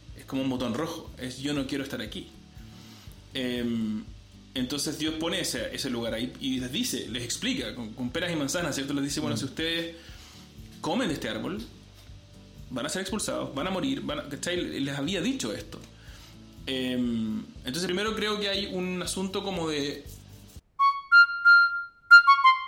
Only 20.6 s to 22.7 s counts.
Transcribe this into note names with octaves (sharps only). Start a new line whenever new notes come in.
C#6
F6
F6
F6
C#6
C6